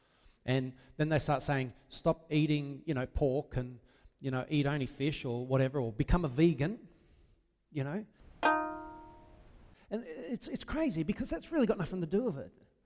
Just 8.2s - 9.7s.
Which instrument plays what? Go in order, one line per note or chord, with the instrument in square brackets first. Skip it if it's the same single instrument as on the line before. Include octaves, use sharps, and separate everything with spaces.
[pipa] D#4 F4